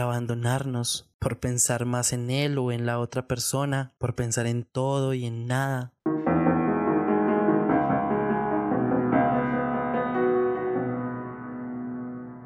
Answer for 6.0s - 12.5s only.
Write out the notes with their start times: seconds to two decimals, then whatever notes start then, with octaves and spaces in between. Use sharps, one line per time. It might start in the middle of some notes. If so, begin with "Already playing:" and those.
6.06 D#3
6.27 E2
6.46 E2
6.67 G#3
6.87 D#3
7.08 G#3
7.28 G#3
7.48 D#3
7.69 C#2
7.90 C#2
8.10 G#3
8.30 G#3
8.51 D#4
8.71 B2
8.91 B2
9.12 C#2
9.32 B3
9.53 B3
9.74 B3
9.94 B3
10.14 F#4
10.34 F#4
10.55 F#4
10.75 B2